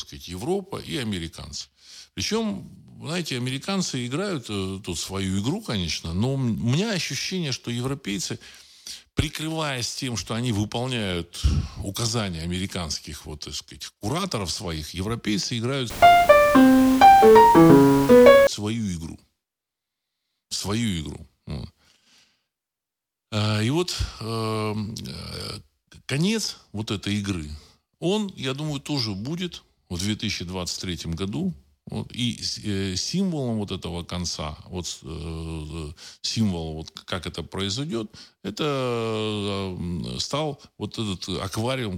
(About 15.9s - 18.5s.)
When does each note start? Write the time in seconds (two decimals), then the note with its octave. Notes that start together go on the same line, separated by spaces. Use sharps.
16.02 F5
16.29 D5
16.55 C4
17.01 G5
17.22 A3
17.35 A#5
17.55 E3
17.69 C#3
18.09 B3
18.26 C#5